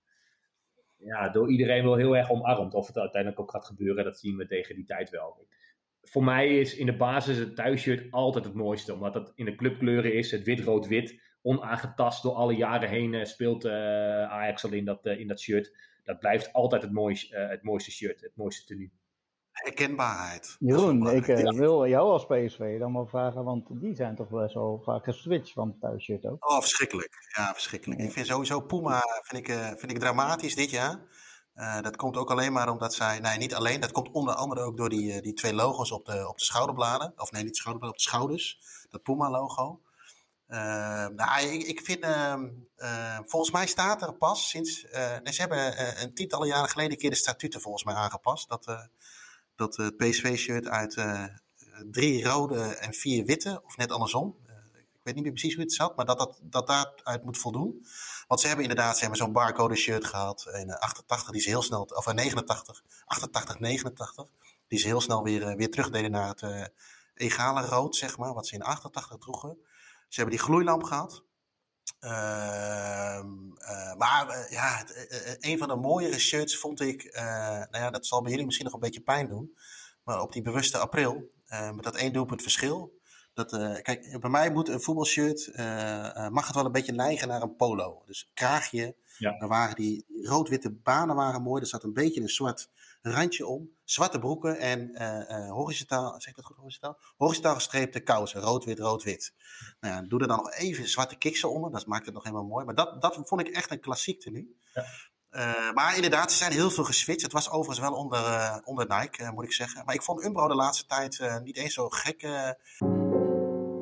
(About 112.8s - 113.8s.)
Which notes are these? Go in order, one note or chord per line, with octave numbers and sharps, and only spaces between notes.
G#2 F#3 C#4 G#4
F#3 C4 F#4 A4 C5